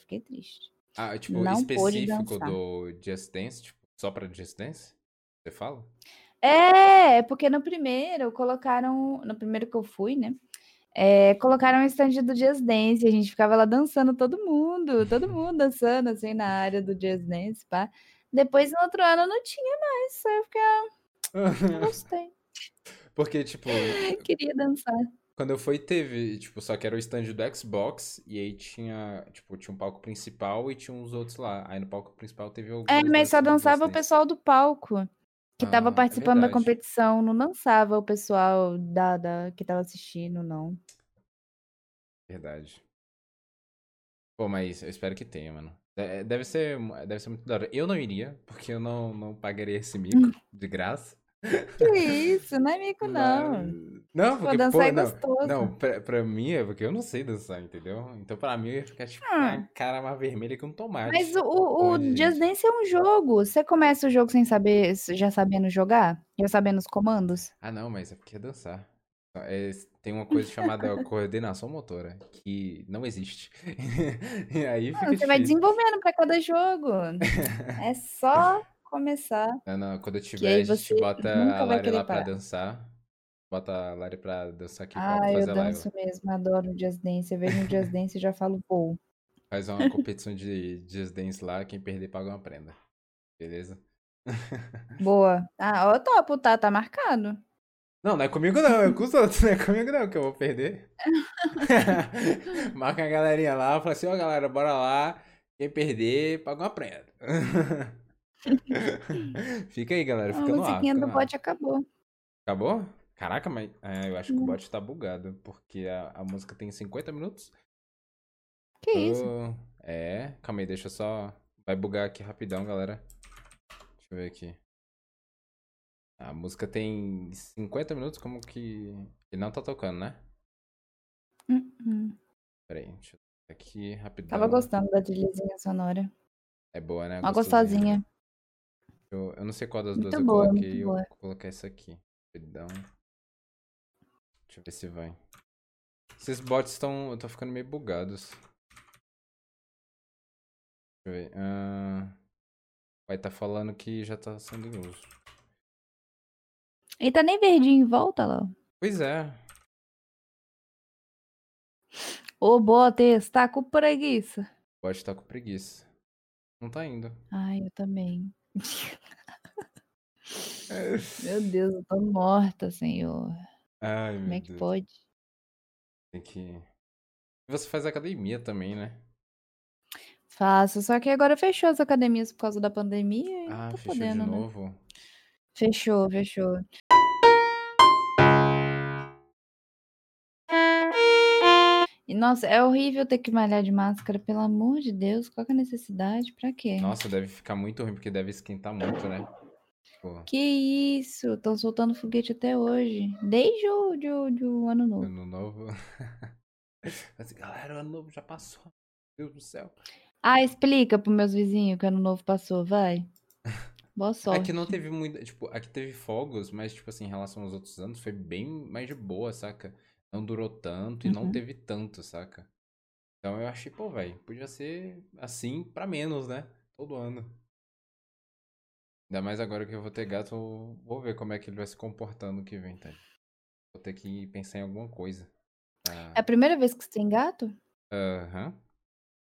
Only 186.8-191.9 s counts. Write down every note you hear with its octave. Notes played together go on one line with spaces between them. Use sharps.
B5
A#4
C6
C#2
E4
A#4
F4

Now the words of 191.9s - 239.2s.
E nossa, é horrível ter que malhar de máscara, pelo amor de Deus, qual é a necessidade? Pra quê? Nossa, deve ficar muito ruim, porque deve esquentar muito, né? Pô, Que isso? Estão soltando foguete até hoje. Desde o de, de o ano novo. ano novo. Assim, galera, o ano novo já passou. Meu Deus do céu. Ah, explica pros meus vizinhos que ano novo passou, vai. Boa sorte. Aqui não teve muita. Tipo, aqui teve fogos, mas, tipo assim, em relação aos outros anos, foi bem mais de boa, saca? Não durou tanto e não Uhum. teve tanto, saca? Então eu achei, pô, velho, podia ser assim pra menos, né? Todo ano. Ainda mais agora que eu vou ter gato, eu vou ver como é que ele vai se comportando no que vem, tá? Vou ter que pensar em alguma coisa. É a primeira vez que você tem gato? Aham.